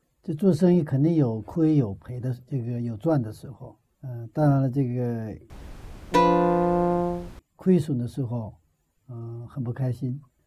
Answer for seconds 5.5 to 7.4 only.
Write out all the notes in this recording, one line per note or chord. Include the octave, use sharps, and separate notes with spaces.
F3 D4 B4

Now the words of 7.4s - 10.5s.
亏损的时候，嗯，很不开心。